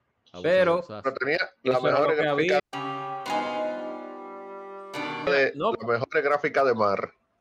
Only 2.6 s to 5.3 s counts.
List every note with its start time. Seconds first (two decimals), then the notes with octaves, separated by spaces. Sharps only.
2.73 C#3 C#4 G4
3.26 B2 B3 D#4 F4 C5 G#5
3.77 G3
4.94 B2 D#3 D4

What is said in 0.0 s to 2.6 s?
Pero-. Pero tenía la mejor gráfica había.